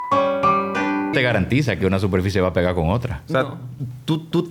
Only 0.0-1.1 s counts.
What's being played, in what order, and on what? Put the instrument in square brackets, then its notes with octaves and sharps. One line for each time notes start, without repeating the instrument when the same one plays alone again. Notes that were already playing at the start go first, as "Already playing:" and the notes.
Already playing: [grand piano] B5
[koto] G3 C#4 [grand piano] C#6
[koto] G3 [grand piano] D6
[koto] D4 G4 B4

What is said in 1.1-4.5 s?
te garantiza que una superficie va a pegar con otra. O sea, No. tú, tú,